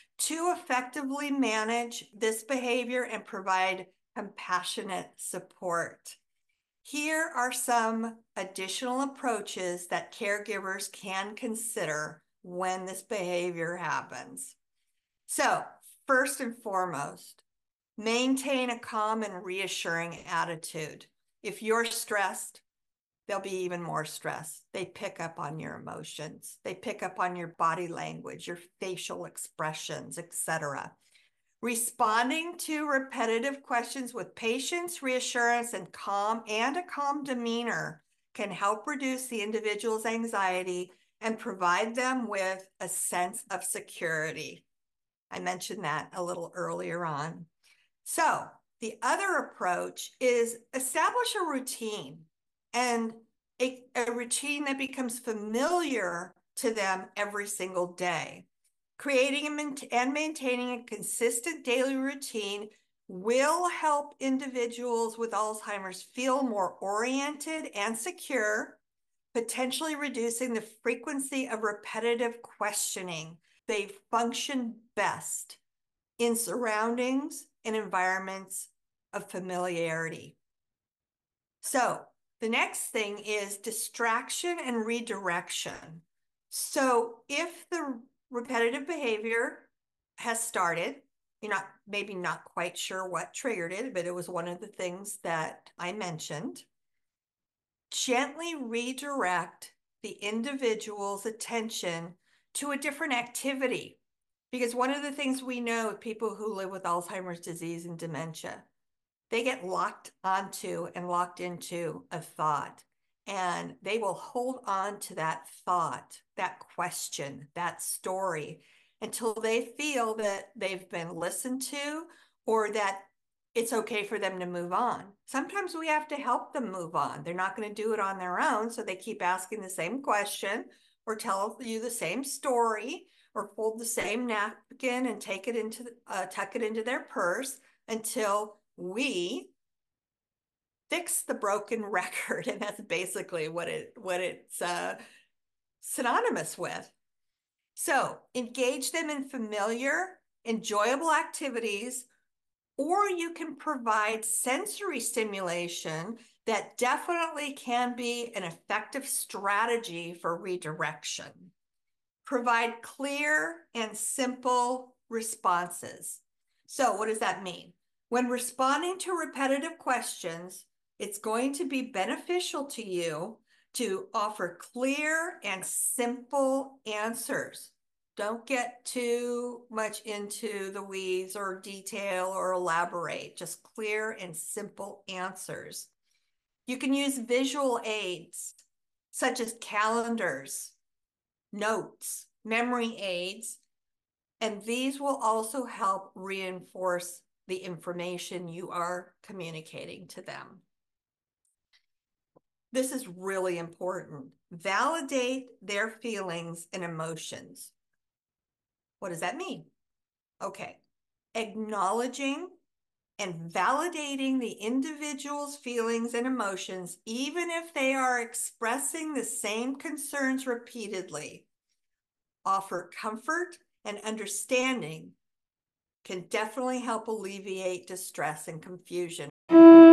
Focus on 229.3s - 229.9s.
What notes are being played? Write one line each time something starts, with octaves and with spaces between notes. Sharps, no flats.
E4